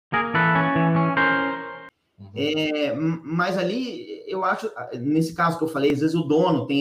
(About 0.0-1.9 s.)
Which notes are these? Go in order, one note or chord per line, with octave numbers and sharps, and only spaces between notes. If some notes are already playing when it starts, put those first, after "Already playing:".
A#3 G#4 A#4
E3 A4 B4
C#4
E3
C#4
C#4 A#4 C5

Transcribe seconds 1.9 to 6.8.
Uhum. É, mas ali, eu acho, nesse caso que eu falei, às vezes o dono tem